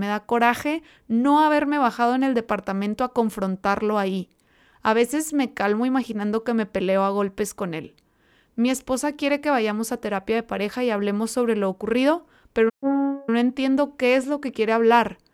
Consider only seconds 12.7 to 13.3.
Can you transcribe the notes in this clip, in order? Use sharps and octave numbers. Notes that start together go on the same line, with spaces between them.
C#4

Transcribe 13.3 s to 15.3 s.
no entiendo qué es lo que quiere hablar.